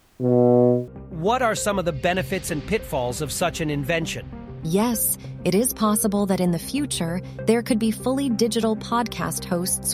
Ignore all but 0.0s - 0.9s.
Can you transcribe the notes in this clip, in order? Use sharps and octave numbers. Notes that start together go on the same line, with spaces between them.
B2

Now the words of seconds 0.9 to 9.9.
what are some of the benefits and pitfalls of such an invention? Yes, it is possible that in the future, there could be fully digital podcast hosts